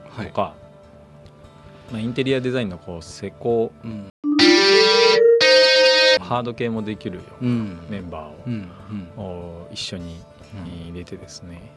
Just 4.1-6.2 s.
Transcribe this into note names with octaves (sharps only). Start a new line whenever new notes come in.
D4
D#4
G3 F4
G4
A4
A#4
A4
A#4
D#4 C5